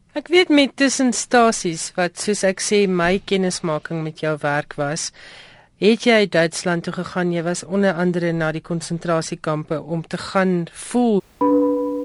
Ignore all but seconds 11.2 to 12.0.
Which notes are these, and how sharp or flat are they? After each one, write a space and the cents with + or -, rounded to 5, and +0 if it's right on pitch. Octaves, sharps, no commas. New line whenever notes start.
D4 -30 B4 -5 B5 +0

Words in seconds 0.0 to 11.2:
Ek weet met tussenstasies wat soos ek sê my kennismaking met jou werk was, het jy Duitsland toe gegaan. Jy was onder andere na die konsentrasiekampe om te gaan voel,